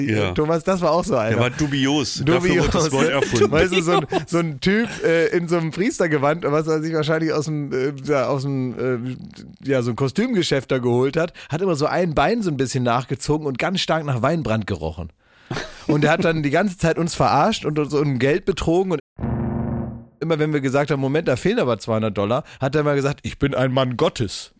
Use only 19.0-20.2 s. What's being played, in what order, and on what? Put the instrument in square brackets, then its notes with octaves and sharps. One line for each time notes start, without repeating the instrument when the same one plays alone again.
[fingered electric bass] E1 C#2 A#2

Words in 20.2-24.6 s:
immer wenn wir gesagt haben, Moment, da fehlen aber 200 Dollar, hat er mal gesagt, ich bin ein Mann Gottes.